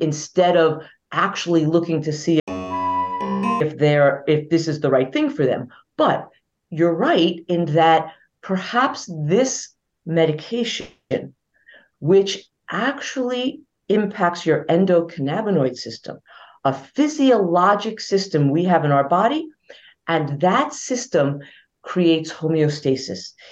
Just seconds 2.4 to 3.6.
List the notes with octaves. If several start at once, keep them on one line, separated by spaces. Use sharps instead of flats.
F#2
B5
C2
A#3 C6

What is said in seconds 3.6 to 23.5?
if they're if this is the right thing for them. But you're right in that perhaps this medication, which actually impacts your endocannabinoid system, a physiologic system we have in our body and that system creates homeostasis.